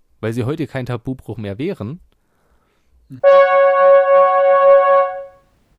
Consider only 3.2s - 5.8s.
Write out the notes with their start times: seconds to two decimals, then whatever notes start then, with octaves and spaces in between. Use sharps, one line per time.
3.23 C#5 F#5